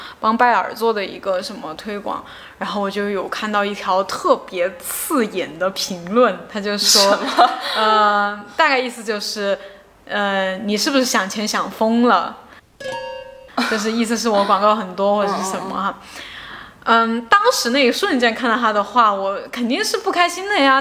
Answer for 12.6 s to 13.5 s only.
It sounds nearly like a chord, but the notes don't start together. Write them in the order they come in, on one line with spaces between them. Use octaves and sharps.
C#5 C5 F#5 A#5